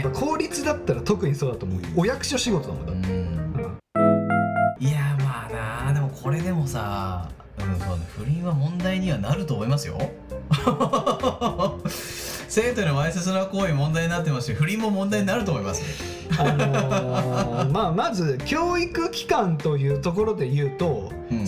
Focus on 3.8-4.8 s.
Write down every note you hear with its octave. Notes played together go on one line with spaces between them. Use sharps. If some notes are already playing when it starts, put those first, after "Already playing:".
G#2 E3 G#3 B3 E5
F5
F5